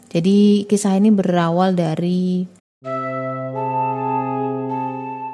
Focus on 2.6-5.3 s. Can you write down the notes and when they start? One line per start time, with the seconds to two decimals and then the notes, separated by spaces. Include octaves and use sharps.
2.84 C3 E5
3.55 G#4 A5
4.69 A5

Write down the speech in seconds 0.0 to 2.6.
Jadi kisah ini berawal dari